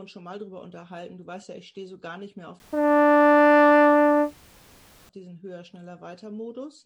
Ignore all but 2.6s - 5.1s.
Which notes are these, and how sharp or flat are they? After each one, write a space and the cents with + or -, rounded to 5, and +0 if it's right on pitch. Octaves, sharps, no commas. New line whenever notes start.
D4 +5